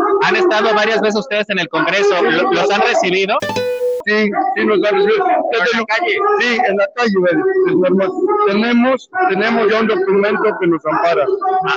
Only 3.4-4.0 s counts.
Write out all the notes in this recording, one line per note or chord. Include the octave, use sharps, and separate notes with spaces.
D5
A5
B4